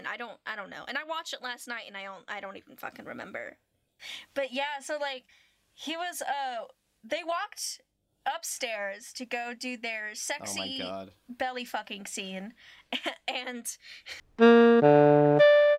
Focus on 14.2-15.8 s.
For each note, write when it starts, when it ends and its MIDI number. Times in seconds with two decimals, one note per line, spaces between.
14.41 14.79 58
14.82 15.36 50
15.39 15.76 74